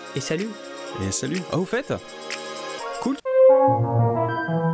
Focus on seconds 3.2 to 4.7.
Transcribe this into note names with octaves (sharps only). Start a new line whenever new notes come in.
C5
C#4
A#2
A#2
A#3
E4
G6
E3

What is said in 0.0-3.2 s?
et salut. et salut. Ah au fait Cool.